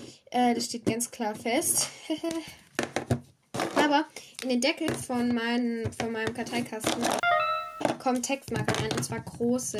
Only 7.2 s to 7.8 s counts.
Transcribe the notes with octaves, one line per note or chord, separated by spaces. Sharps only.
F5
D#5
E6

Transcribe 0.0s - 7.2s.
Äh, das steht ganz klar fest. Aber in den Deckel von, mein, von meinem Karteikasten